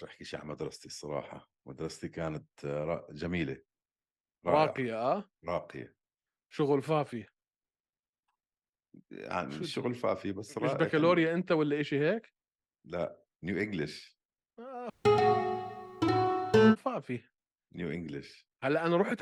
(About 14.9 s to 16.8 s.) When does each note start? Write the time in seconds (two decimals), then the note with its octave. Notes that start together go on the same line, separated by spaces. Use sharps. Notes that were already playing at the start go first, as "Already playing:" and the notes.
15.05 G#4
15.18 F#4
16.02 E4
16.08 F#4
16.54 A3